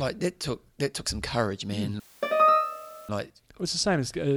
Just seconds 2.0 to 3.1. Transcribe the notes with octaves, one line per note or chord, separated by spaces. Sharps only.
D5
D#5
D#6
E6